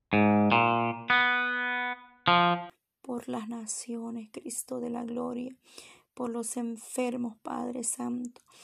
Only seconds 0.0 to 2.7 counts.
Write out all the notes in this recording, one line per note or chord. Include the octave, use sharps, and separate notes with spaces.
G#2
A#2
B3
F3